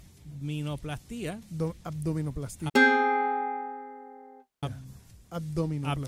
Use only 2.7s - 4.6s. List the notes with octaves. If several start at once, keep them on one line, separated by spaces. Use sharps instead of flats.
C4 G#4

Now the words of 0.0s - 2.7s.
abdominoplastía, Do- abdominoplastía.